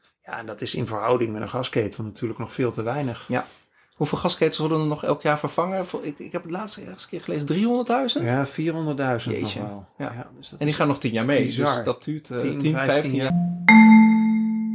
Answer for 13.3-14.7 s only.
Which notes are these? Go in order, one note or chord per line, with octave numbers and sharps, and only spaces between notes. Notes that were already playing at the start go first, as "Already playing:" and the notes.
Already playing: F3
A3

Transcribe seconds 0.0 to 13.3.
Ja, en dat is in verhouding met een gasketel natuurlijk nog veel te weinig. Hoeveel gasketels worden er nog elk jaar vervangen? Ik, ik heb het laatste ergens keer gelezen, 300.000? Ja, 400.000 nog wel. Ja. dus dat En die gaan nog 10 jaar mee, bizar. dus dat duurt eh, 10, 10, 15, 15 jaar.